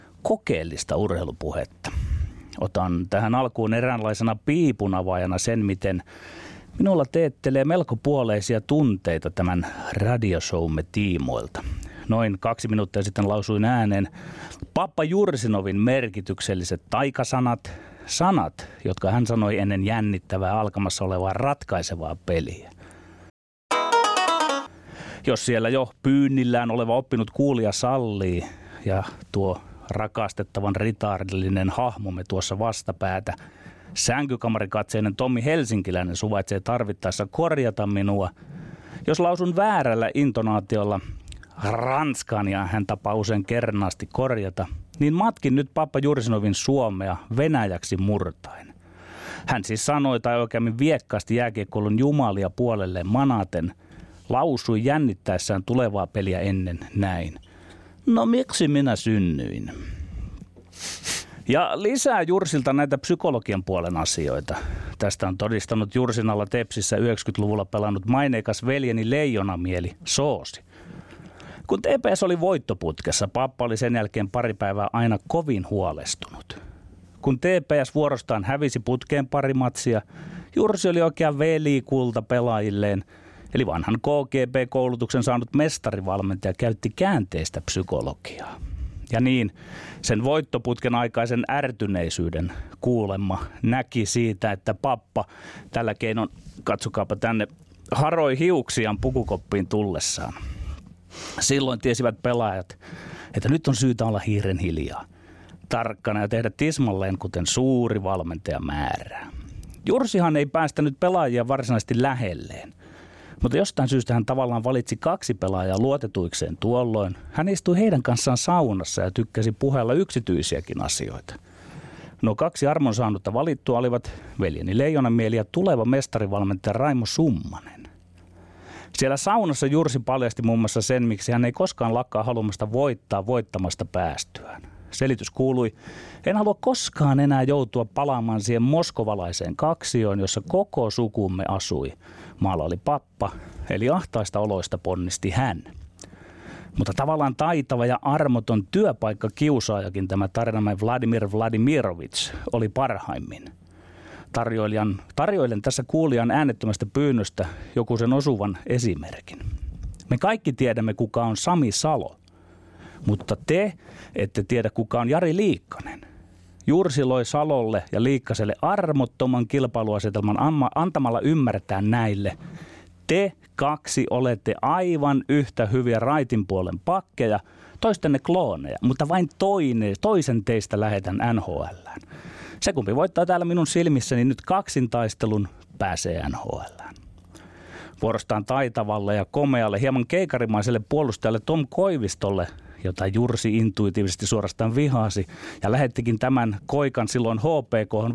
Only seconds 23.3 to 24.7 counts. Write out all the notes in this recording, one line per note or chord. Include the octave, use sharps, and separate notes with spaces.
B2 G#3 B3 E4
A#4
G#4
F#4
E4
D#4
C#4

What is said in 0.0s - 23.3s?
kokeellista urheilupuhetta. Otan tähän alkuun eräänlaisena piipunavaajana sen, miten Minulla teettelee melko puoleisia tunteita tämän radioshowmme tiimoilta. Noin kaksi minuuttia sitten lausuin ääneen Pappa Jursinovin merkitykselliset taikasanat, sanat, jotka hän sanoi ennen jännittävää alkamassa olevaa ratkaisevaa peliä.